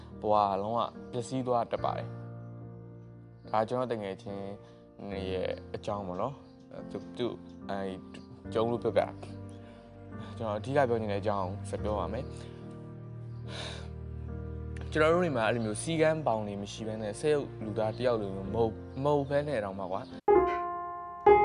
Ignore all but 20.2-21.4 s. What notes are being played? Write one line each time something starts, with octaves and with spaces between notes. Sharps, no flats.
G#4
F4
G#4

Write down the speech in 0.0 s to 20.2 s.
ဘွားလုံးဝပျက်စီးသွားတတ်ပါတယ်။ဒါကျွန်တော်တငယ်ချင်းရဲ့အကြောင်းပေါ့နော်သူသူအဲကျုံလို့ပြောပြတာကျွန်တော်အဓိကပြောနေတဲ့အကြောင်းဆက်ပြောပါမယ်ကျွန်တော်တို့နေမှာအဲ့လိုမျိုးစီကန်းပေါင်နေမရှိဘဲနဲ့ဆဲရုပ်လူသားတယောက်လိုမျိုးမဟုတ်မဟုတ်ဘဲနဲ့တော့မှာကွာ